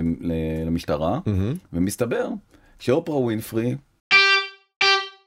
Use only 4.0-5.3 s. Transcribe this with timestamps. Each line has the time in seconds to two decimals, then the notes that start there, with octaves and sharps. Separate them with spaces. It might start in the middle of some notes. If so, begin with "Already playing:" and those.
4.13 G4
4.82 G4